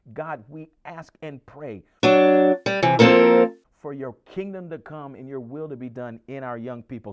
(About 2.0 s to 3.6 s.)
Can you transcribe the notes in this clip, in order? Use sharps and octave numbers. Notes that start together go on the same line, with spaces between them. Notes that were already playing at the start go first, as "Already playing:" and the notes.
F#3 D4
G3
C3 E3
F3 A#3 C4 A4 A#4